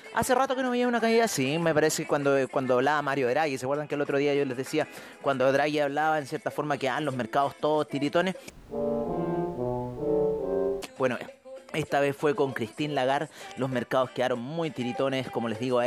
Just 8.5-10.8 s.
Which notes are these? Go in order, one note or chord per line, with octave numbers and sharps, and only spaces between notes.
D3 A#3 G#4
E2 F3
B2
D3 D#3 F#3 A4
F#2 G4 C5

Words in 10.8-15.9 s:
Bueno, esta vez fue con Christine Lagarde, los mercados quedaron muy tiritones, como les digo, a